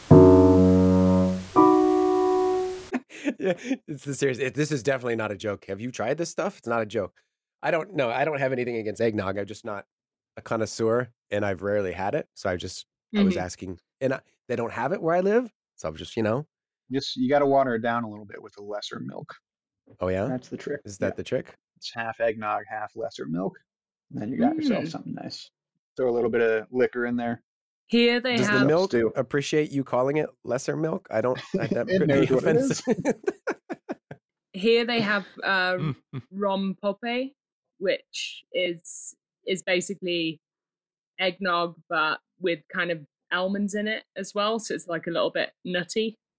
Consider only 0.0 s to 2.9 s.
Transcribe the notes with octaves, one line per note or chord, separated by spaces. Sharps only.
F#2 D4
F#3
D#4 F#4 B5 D6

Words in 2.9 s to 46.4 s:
yeah, it's the serious. It, this is definitely not a joke. Have you tried this stuff? It's not a joke. I don't know. I don't have anything against eggnog. I'm just not a connoisseur, and I've rarely had it. So I just I was Mhm. asking, and I, they don't have it where I live. So I'm just you know. Just you got to water it down a little bit with a lesser milk. Oh yeah, That's the trick. is that Yeah. the trick? It's half eggnog, half lesser milk. And then you got yourself Mm. something nice. Throw a little bit of liquor in there. Here they Does have the milk stew. appreciate you calling it lesser milk? I don't. I, that It could knows be what it is. offensive. here they have uh, rompope, which is is basically eggnog but with kind of almonds in it as well. So it's like a little bit nutty.